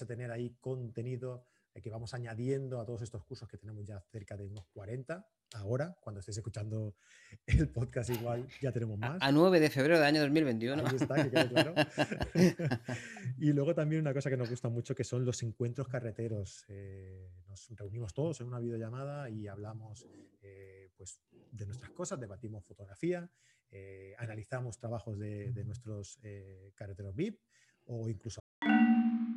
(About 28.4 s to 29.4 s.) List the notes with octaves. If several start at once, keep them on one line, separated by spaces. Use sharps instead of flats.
A3 A#3 D4